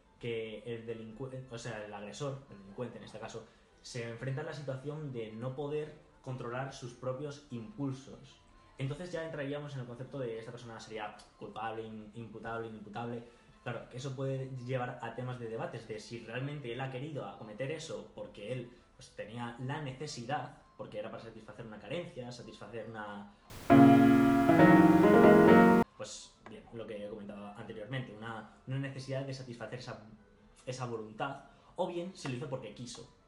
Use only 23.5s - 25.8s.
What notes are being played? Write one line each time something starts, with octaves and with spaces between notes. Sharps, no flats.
A#2 C#3
E3
D#3 F#3
G#3
A#3
E3 G#3
F#3 A#3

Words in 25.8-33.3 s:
pues bien, lo que he comentado anteriormente, una, necesidad de satisfacer esa, voluntad, o bien se lo hizo porque quiso,